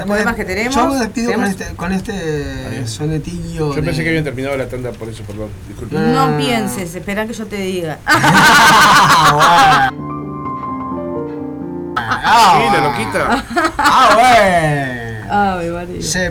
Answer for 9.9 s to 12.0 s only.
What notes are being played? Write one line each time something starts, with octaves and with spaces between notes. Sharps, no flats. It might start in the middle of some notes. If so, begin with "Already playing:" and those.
Already playing: F2 D3 C6
D2
D6
G3
C3 C6
C6
F2
C6
F3
D5
D3 A#4
F2
F3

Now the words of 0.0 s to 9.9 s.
los poemas que tenemos. Yo me despido con este, con este sonetillo. Yo pensé que habían terminado la tanda, por eso, perdón. Disculpen. No Ah. pienses, espera que yo te diga. Ah,